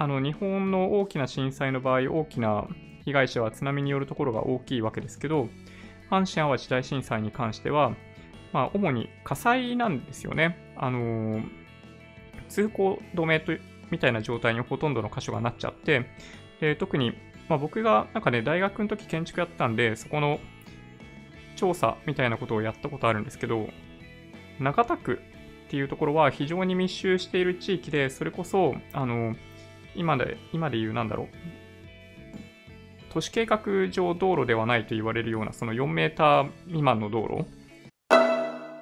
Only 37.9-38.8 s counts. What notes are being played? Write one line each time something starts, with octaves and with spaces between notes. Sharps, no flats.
D#3 B3 E5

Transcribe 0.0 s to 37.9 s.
あの、日本の大きな震災の場合、大きな被害者は津波によるところが大きいわけですけど、阪神淡路大震災に関しては、まあ、主に火災なんですよね。あのー、通行止めとみたいな状態にほとんどの箇所がなっちゃって、で特に、まあ、僕がなんかね、大学の時建築やったんで、そこの調査みたいなことをやったことあるんですけど、中田区っていうところは非常に密集している地域で、それこそ、あの、今で、今で言うなんだろう、都市計画上道路ではないと言われるような、その4メーター未満の道路